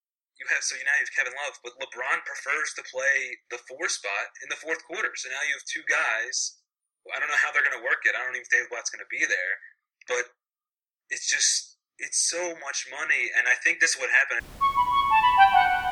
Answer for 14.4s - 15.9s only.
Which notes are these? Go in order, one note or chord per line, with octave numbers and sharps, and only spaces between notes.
C#6
B5
C#6
A5
B5
G5
F#5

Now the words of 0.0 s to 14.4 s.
you have so you now you have Kevin Love, but LeBron prefers to play the four spot in the fourth quarter. So now you have two guys. I don't know how they're going to work it. I don't even think David Blatt's going to be there, but it's just it's so much money, and I think this would happen.